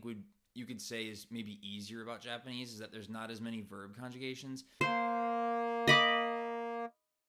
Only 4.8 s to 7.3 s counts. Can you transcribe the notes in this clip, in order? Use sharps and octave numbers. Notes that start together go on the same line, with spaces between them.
A#3 C5
D#5 B5 D6